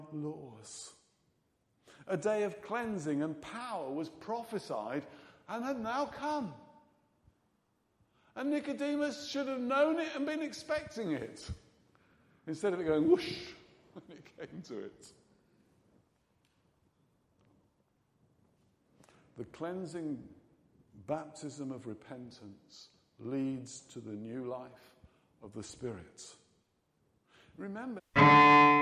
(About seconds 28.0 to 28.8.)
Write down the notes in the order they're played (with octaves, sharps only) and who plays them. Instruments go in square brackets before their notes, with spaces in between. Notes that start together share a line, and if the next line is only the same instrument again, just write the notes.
[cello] D3